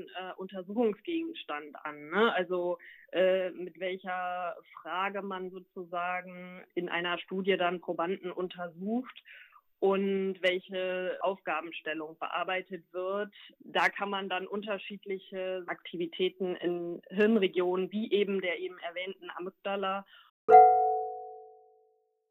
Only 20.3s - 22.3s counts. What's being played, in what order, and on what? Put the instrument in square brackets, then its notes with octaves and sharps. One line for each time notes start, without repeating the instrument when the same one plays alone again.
[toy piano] A4 B4 F5 F#5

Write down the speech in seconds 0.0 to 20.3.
äh, Untersuchungsgegenstand an. Ne? Also äh, mit welcher Frage man sozusagen in einer Studie dann Probanden untersucht und welche Aufgabenstellung bearbeitet wird. Da kann man dann unterschiedliche Aktivitäten in Hirnregionen wie eben der eben erwähnten Amygdala